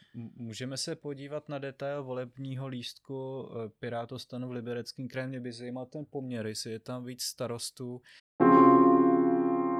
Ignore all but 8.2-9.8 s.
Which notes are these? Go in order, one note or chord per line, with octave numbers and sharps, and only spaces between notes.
C#3 F3 C4 F#4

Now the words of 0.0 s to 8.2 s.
Můžeme se podívat na detail volebního lístku eh, Pirátostanu v Libereckém kraji. Mě by zajímal ten poměr, jestli je tam víc starostů